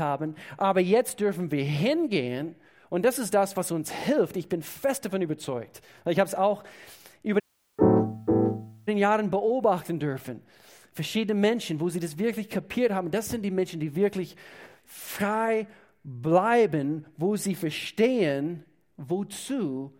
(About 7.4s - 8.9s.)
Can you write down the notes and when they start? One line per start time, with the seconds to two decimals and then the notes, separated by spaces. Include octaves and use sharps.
7.79 A2 F#3 C4 D#4 A4
8.28 A2 G3 B3 E4 A4